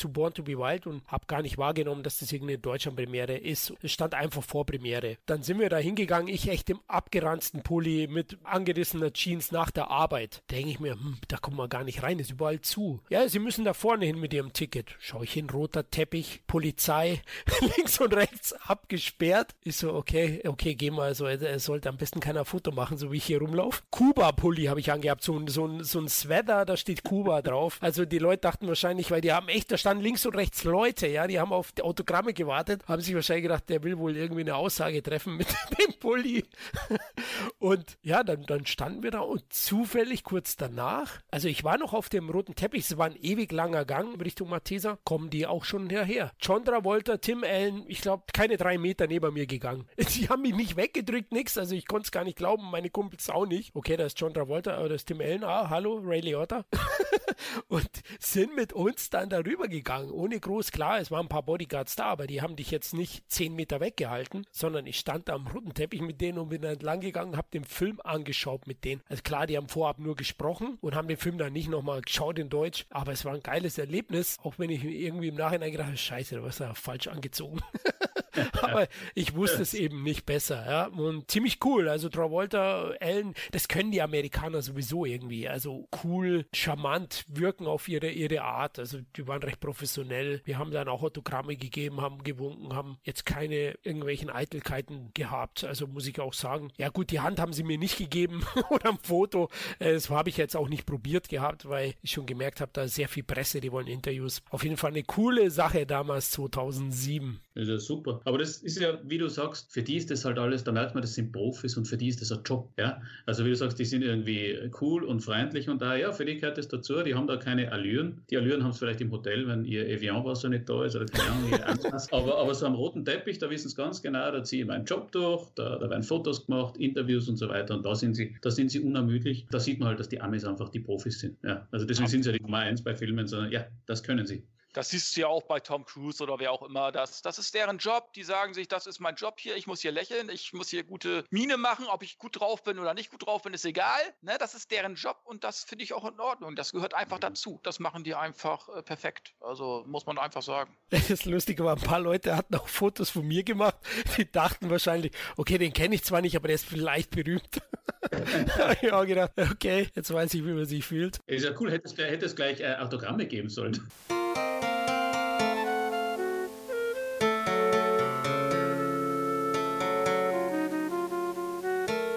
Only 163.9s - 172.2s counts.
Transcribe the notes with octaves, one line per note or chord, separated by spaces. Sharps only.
A#3 F4
C4 D#5
A#3 F5
C4
A#3
A3
A5
F#5
F5
F#4
C5
A#4
C5
A3 A4
F#3
A3
C3
C#3
F3
A4
A3
F#3
F#3
F4
D#4
D#4
F4
F4
F4
F#4
A3 A#4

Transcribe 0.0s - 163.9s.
zu Born to be Wild und habe gar nicht wahrgenommen, dass das irgendeine Deutschland-Premiere ist. Es stand einfach vor Premiere. Dann sind wir da hingegangen, ich echt im abgeranzten Pulli mit angerissener Jeans nach der Arbeit. Denke ich mir, hm, da kommt man gar nicht rein, ist überall zu. Ja, sie müssen da vorne hin mit ihrem Ticket. Schau ich hin, roter Teppich Teppich, Polizei, links und rechts abgesperrt. Ich so, okay, okay, geh mal, so, es sollte am besten keiner Foto machen, so wie ich hier rumlaufe. Kuba-Pulli habe ich angehabt, so, so, so ein Sweater, da steht Kuba drauf. Also die Leute dachten wahrscheinlich, weil die haben echt, da standen links und rechts Leute, ja, die haben auf die Autogramme gewartet, haben sich wahrscheinlich gedacht, der will wohl irgendwie eine Aussage treffen mit dem Pulli. und ja, dann, dann standen wir da und zufällig kurz danach, also ich war noch auf dem roten Teppich, es war ein ewig langer Gang Richtung Matesa, kommen die auch schon hierher. John Travolta, Tim Allen, ich glaube, keine drei Meter neben mir gegangen. Die haben mich nicht weggedrückt, nix, also ich konnte es gar nicht glauben, meine Kumpels auch nicht. Okay, da ist John Travolta, aber das ist Tim Allen, ah, hallo, Ray Liotta. und sind mit uns dann darüber gegangen, ohne groß klar, es waren ein paar Bodyguards da, aber die haben dich jetzt nicht zehn Meter weggehalten, sondern ich stand da am roten Teppich mit denen und bin dann entlang gegangen, habe den Film angeschaut mit denen. Also klar, die haben vorab nur gesprochen und haben den Film dann nicht nochmal geschaut in Deutsch, aber es war ein geiles Erlebnis, auch wenn ich irgendwie im Nachhinein gedacht habe, scheiße, da war ja falsch angezogen. aber ich wusste es eben nicht besser, ja. Und ziemlich cool. Also Travolta, Ellen, das können die Amerikaner sowieso irgendwie. Also cool, charmant wirken auf ihre, ihre Art. Also die waren recht professionell. Wir haben dann auch Autogramme gegeben, haben gewunken, haben jetzt keine irgendwelchen Eitelkeiten gehabt. Also muss ich auch sagen. Ja gut, die Hand haben sie mir nicht gegeben oder ein Foto. Äh, das habe ich jetzt auch nicht probiert gehabt, weil ich schon gemerkt habe, da ist sehr viel Presse, die wollen Interviews. Auf jeden Fall eine coole Sache damals 2007. Das ist ja Aber das ist ja, wie du sagst, für die ist das halt alles, da merkt man, das sind Profis und für die ist das ein Job. Ja? Also wie du sagst, die sind irgendwie cool und freundlich und da, ja, für die gehört das dazu. Die haben da keine Allüren. Die Allüren haben es vielleicht im Hotel, wenn ihr Evian-Wasser nicht da ist oder keine Ahnung, ihr aber, aber so am roten Teppich, da wissen sie ganz genau, da ziehe ich meinen Job durch, da, da werden Fotos gemacht, Interviews und so weiter und da sind sie, da sind sie unermüdlich. Da sieht man halt, dass die Amis einfach die Profis sind. Ja? Also deswegen sind sie ja die Nummer eins bei Filmen, sondern ja, das können sie. Das siehst du ja auch bei Tom Cruise oder wer auch immer. Das, das ist deren Job. Die sagen sich, das ist mein Job hier. Ich muss hier lächeln. Ich muss hier gute Miene machen. Ob ich gut drauf bin oder nicht gut drauf bin, ist egal. Ne? Das ist deren Job und das finde ich auch in Ordnung. Das gehört einfach dazu. Das machen die einfach äh, perfekt. Also muss man einfach sagen. Das Lustige war, ein paar Leute hatten auch Fotos von mir gemacht. Die dachten wahrscheinlich, okay, den kenne ich zwar nicht, aber der ist vielleicht berühmt. habe gedacht, okay, jetzt weiß ich, wie man sich fühlt. Ist ja cool, hätte es, hätte es gleich äh, Autogramme geben sollen.